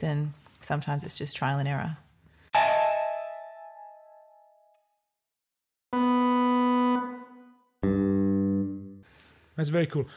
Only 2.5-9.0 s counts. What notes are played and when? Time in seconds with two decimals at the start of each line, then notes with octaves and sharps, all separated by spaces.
2.55 D#5 E5 G#5 A5
5.93 B3
7.83 G2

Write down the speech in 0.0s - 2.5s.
And sometimes it's just trial and error.